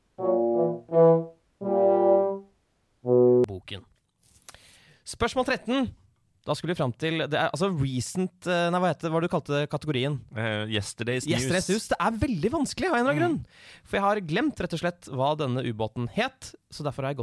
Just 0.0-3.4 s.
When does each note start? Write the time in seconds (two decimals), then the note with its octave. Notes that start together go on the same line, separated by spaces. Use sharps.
0.18 A#2 F#3
0.54 E3
0.91 E3
1.62 A#2 G3
3.05 B2